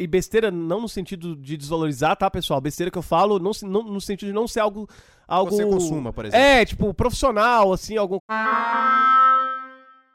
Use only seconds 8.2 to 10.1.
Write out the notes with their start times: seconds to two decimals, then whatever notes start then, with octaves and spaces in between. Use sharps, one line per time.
8.29 A3
8.45 C4
8.51 A#3
8.73 C4